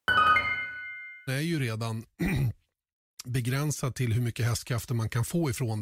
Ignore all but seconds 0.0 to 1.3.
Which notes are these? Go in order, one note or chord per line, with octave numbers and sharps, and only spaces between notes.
F#6
D#6
F#6
C7